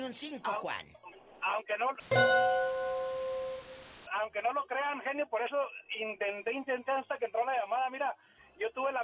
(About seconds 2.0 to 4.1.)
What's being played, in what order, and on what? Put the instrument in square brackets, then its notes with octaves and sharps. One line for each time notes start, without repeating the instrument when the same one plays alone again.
[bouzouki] C5 F#5